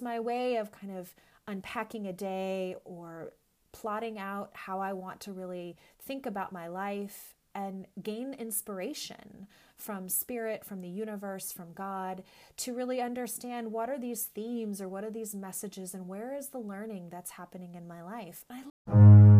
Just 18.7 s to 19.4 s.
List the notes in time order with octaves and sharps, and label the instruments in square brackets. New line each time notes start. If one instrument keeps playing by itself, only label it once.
[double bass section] G#2